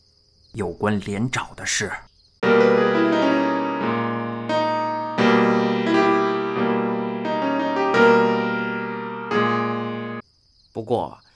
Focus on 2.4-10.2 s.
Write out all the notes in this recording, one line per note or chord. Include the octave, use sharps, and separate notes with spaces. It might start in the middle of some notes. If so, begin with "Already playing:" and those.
B2 G3 A#3 A#4
B4
G#4
E4
D#4
C#4
D#4
A#2 G#3
D#4
B2 G3 A#3
E4
G4
E4
B2 G3 A#3
D#4
C#4
D#4
G4
B2 G3 A#3 A#4
A#2 G#3 G#4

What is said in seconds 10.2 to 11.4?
不过